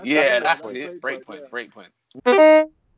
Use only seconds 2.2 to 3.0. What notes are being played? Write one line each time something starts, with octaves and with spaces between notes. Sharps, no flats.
B3
G4
D#4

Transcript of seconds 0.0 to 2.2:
That's Yeah, Breakpoint. that's Breakpoint. it. Breakpoint, Breakpoint. Yeah.